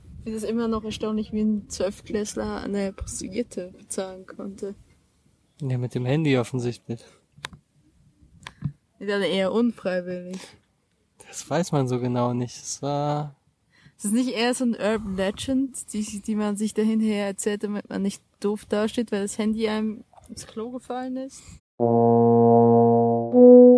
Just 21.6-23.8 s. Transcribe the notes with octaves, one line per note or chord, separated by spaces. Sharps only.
A#2
B3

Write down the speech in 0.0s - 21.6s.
Ich finde es immer noch erstaunlich, wie ein Zwölfklässler eine Prostituierte bezahlen konnte. Ja, mit dem Handy offensichtlich. Dann eher unfreiwillig. Das weiß man so genau nicht. Es war, Ist das nicht eher so ein Urban Legend, die, die man sich dahinher erzählt, damit man nicht doof dasteht, weil das Handy einem ins Klo gefallen ist?